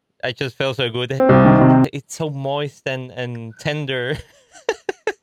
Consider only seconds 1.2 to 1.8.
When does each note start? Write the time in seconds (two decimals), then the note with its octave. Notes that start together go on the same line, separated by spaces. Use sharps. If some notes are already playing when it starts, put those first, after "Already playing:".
Already playing: C4
1.29 C2
1.45 D#3
1.61 C3